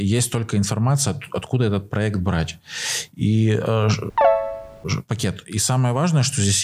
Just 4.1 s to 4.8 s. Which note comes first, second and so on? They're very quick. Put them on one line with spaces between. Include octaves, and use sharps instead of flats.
A5 C#5 E5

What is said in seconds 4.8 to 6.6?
пакет. И самое важное, что здесь